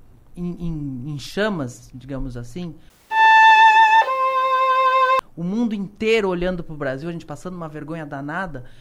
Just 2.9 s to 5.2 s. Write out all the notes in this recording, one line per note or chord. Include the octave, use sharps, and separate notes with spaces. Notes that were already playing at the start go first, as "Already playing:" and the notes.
A5
C5